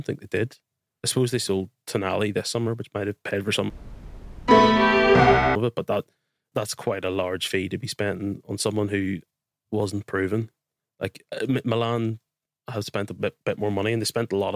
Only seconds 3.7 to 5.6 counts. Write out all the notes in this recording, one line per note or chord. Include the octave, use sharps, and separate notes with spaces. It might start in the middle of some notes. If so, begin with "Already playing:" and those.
A3 B3 B5
G4
C2 F#5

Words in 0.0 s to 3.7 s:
think they did. I suppose they sold Tonali this summer, which might have paid for some